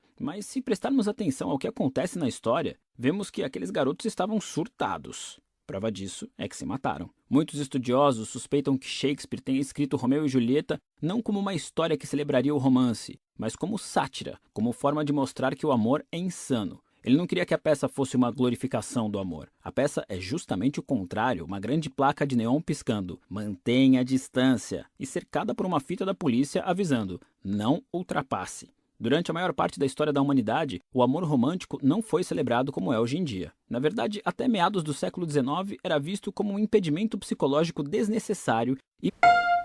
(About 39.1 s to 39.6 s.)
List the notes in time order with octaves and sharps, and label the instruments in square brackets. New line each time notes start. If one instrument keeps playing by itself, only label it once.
[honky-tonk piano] F5